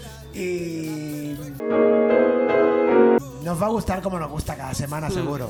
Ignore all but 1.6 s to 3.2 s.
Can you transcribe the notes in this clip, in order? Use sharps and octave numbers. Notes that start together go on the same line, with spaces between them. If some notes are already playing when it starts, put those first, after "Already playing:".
Already playing: A#3 D#4 G#4 C#5
A#3 D#4 G#4 C#5
B3 E4 G#4 C5
B3 E4 G#4 C5
A#3 C#4 F#4 A#4